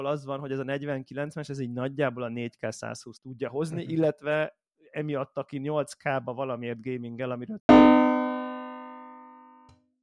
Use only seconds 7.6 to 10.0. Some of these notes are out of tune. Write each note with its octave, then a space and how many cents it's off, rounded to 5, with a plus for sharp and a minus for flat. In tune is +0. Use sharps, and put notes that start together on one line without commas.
B3 +45 D#4 -40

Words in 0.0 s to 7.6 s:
az van, hogy ez a 4090-es, ez így nagyjából a 4K 120 tudja hozni, uh-huh. illetve emiatt, aki 8K-ba valamiért gamingel, amiről